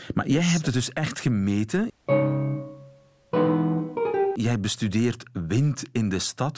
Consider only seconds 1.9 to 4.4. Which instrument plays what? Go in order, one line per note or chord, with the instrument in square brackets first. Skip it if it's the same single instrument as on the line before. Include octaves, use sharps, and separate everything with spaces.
[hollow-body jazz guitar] C#3 G#3 D#4 C#5
E3 G#3 B3 D#4 B4
A#4
G#4
G4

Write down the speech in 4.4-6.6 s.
Jij bestudeert wind in de stad.